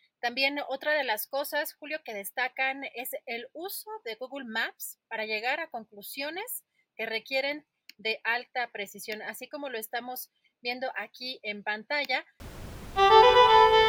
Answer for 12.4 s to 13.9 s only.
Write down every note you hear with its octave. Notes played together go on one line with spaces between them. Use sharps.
G4
A4
B4
B4
A4
A4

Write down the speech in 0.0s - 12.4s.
También otra de las cosas, Julio, que destacan es el uso de Google Maps para llegar a conclusiones que requieren de alta precisión, así como lo estamos viendo aquí en pantalla,